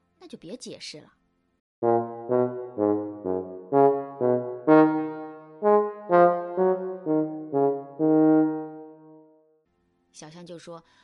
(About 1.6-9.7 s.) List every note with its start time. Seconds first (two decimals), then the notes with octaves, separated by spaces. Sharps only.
1.82 A#2
2.29 B2
2.78 G#2
3.24 F#2
3.72 C#3
4.20 B2
4.67 D#3
5.63 G#3
6.10 F3
6.57 F#3
7.06 D#3
7.53 C#3
8.00 D#3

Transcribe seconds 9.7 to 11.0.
小象就说